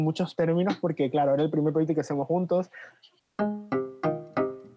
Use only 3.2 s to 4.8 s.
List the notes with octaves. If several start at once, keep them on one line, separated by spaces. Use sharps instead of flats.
G#3
C3
D#3 F4
C3 D#4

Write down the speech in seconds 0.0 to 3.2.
muchos términos porque, claro, era el primer proyecto que hacemos juntos.